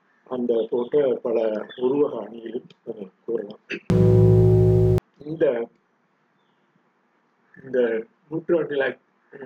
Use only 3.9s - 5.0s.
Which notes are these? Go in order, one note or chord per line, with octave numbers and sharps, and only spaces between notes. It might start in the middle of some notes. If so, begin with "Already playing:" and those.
Already playing: B1 A2 E3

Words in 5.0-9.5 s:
இந்த இந்த நூற்றாண்டில்